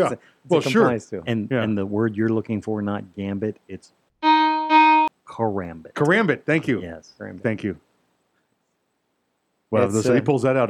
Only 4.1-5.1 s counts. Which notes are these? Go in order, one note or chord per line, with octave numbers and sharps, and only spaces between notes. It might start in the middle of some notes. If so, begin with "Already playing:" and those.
D#4
D#4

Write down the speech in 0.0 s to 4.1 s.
it's a Well, sure. compliance tool. And Yeah. and the word you're looking for, not gambit, it's